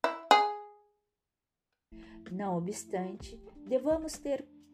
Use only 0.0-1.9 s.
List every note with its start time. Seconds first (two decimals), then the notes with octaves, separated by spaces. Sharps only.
0.04 E4
0.31 G#4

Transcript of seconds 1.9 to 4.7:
Não obstante, devamos ter